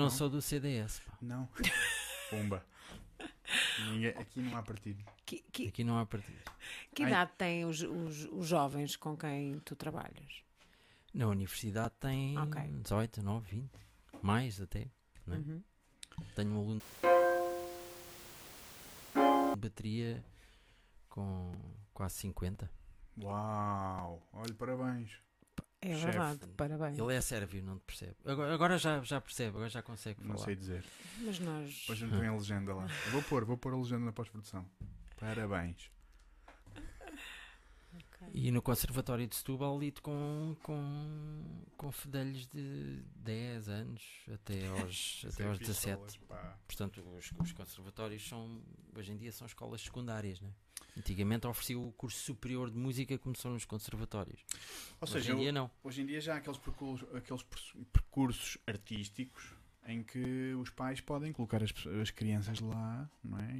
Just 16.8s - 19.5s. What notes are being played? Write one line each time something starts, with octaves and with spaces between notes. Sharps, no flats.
F4 C5
C#4 D4 F4 G#4 G5 C6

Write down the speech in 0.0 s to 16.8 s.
não, não. sou do CDS. pá. Não. Pumba. Ninguém- aqui não há partido. que, que, Aqui não há partido. que Ai. idade têm os, os, os jovens com quem tu trabalhas? Na universidade tem Ok. 18, 19, 20, mais até. Não é? Uhum. Tenho um aluno